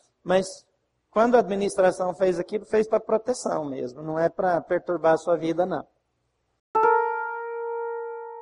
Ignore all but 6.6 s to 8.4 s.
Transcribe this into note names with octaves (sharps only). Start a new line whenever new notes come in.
A4
A#4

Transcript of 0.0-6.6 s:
Mas quando a administração fez aquilo, fez para proteção mesmo. Não é para perturbar a sua vida, não.